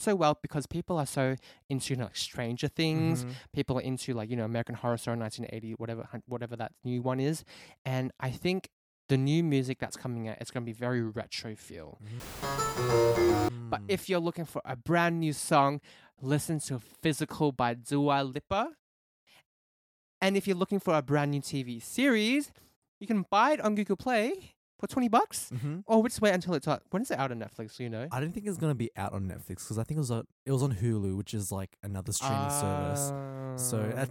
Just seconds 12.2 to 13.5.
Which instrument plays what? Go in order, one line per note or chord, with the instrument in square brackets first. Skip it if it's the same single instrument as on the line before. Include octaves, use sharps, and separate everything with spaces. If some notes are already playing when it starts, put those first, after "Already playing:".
[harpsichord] C#3
A4
B2
A#2
F2
G#2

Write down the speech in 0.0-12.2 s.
so well because people are so into you know, like Stranger Things. Mhm. People are into like you know American Horror Story 1980, whatever whatever that new one is, and I think the new music that's coming out it's going to be very retro feel.